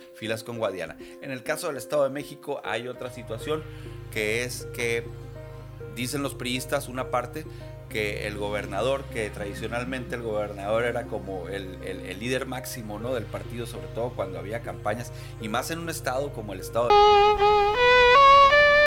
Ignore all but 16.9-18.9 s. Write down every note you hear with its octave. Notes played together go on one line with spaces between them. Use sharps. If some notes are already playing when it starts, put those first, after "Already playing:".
Already playing: G#4
G#4
B4
C#5
D5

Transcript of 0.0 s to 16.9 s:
filas con Guadiana. En el caso del Estado de México hay otra situación que es que dicen los priistas una parte que el gobernador, que tradicionalmente el gobernador era como el, el, líder máximo ¿no? del partido, sobre todo cuando había campañas, y más en un estado como el Estado